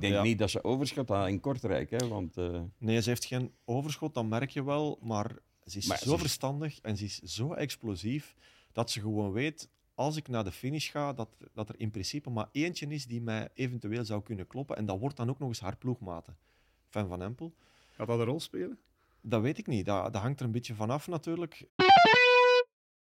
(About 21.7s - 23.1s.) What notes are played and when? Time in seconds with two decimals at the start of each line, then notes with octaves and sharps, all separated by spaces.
21.80 F#4
21.89 G5
21.97 F5
22.05 A4
22.14 B4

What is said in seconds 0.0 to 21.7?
denk ja. niet dat ze overschot had in Kortrijk. Hè, want, uh... Nee, ze heeft geen overschot, dat merk je wel. Maar ze is maar zo ze verstandig en ze is zo explosief dat ze gewoon weet als ik naar de finish ga, dat, dat er in principe maar eentje is die mij eventueel zou kunnen kloppen. En dat wordt dan ook nog eens haar ploegmate, Van Van Empel. Gaat dat een rol spelen? Dat weet ik niet. Dat, dat hangt er een beetje vanaf natuurlijk.